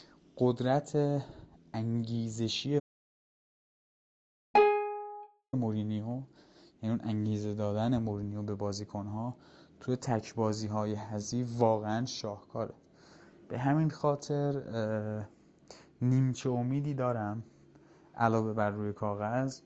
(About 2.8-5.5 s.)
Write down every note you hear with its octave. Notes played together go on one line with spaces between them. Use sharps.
G#4 G#5